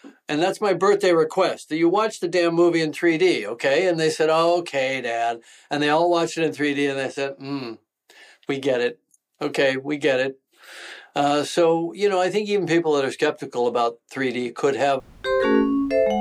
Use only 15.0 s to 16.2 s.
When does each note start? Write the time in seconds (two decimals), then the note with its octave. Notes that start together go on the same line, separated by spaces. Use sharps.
15.24 G4 C5 C6
15.40 A3 C#4 F#4 G#4 A#4
15.55 C#4
15.91 A4 C5 E5
16.06 G#3 F#5